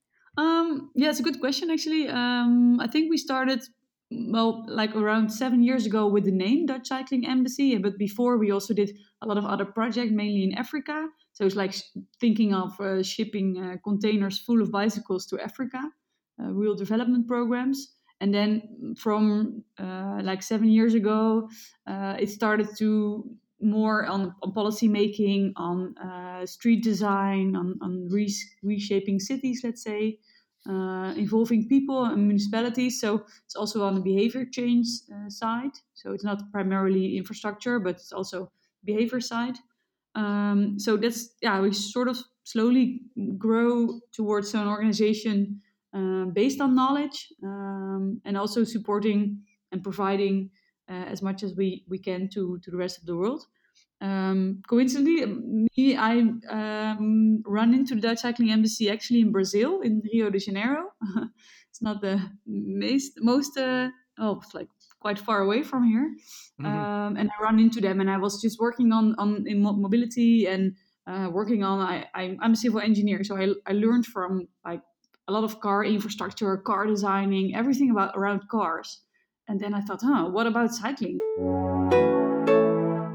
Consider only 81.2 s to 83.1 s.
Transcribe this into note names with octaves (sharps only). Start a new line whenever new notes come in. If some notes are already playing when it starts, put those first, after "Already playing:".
Already playing: A4
F#2 F#3 C#4
E3 A3 C#4 F#4 B4
E3 A3 E4 A4 C#5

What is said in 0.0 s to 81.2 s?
Um, yeah, it's a good question actually. Um, I think we started well, like around seven years ago with the name Dutch Cycling Embassy. But before, we also did a lot of other projects, mainly in Africa. So it's like thinking of uh, shipping uh, containers full of bicycles to Africa, uh, real development programs. And then from uh, like seven years ago, uh, it started to more on, on policy making, on uh, street design, on, on reshaping cities, let's say uh, involving people and municipalities. So it's also on the behavior change uh, side. So it's not primarily infrastructure, but it's also behavior side. Um, so that's yeah, we sort of slowly grow towards an organization uh, based on knowledge um, and also supporting and providing uh, as much as we we can to to the rest of the world. Um, coincidentally, me, I um, run into the Dutch Cycling Embassy actually in Brazil, in Rio de Janeiro. it's not the most, most uh, oh, it's like quite far away from here. Mm-hmm. Um, and I run into them, and I was just working on on in mobility and uh, working on. I, I am a civil engineer, so I I learned from like a lot of car infrastructure, car designing, everything about around cars. And then I thought, huh, what about cycling?